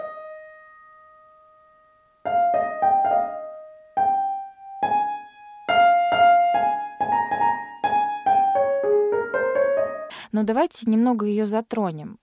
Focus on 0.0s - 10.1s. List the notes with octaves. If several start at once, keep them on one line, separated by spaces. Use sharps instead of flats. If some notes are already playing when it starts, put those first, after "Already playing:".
Already playing: D#5
F5
D#5
G5
F5
D#5
G5
G#5
F5
F5
G#5
G#5
A#5
G#5
A#5
G#5
G5
C#5
G#4
A#4
C5
C#5
D#5